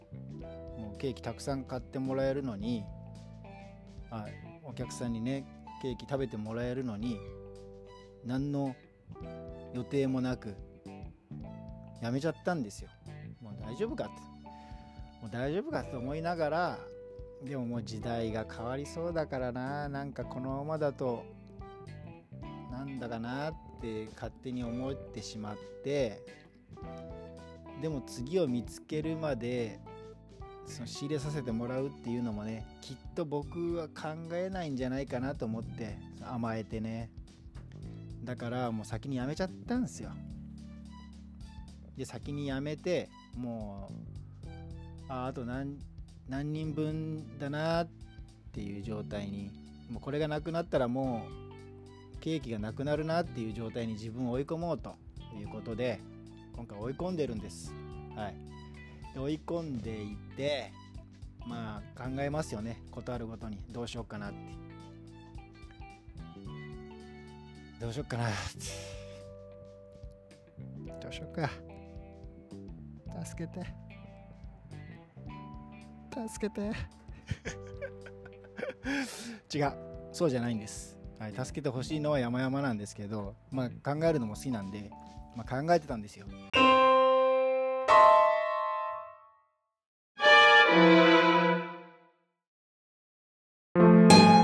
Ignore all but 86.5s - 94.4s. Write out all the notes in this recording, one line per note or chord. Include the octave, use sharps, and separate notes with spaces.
C4 C5 E7 F7
D#5 E5 A5 C6 C#6
A#4 D5 G#5
F3 E4 B4
F3 A3
G#5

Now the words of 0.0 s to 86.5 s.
もうケーキたくさん買ってもらえるのにあお客さんにねケーキ食べてもらえるのに何の予定もなくやめちゃったんですよ。もう大丈夫かってもう大丈夫かって思いながらでももう時代が変わりそうだからな。なんかこのままだとなんだかなって勝手に思ってしまってでも次を見つけるまでその仕入れさせてもらうっていうのもねきっと僕は考えないんじゃないかなと思って甘えてね。だからもう先に辞めちゃったんですよ。で先に辞めてもうああと何何人分だなっていう状態にもうこれがなくなったらもうケーキがなくなるなっていう状態に自分を追い込もうということで今回追い込んでるんです。はい。で追い込んでいてまあ考えますよね。ことあるごとに。どうしようかなって。どうしよっかなって。どうしよっか。助けて。助けて。違う。そうじゃないんです、はい、助けてほしいのは山々なんですけど、まあ、考えるのも好きなんで、まあ、考えてたんですよ。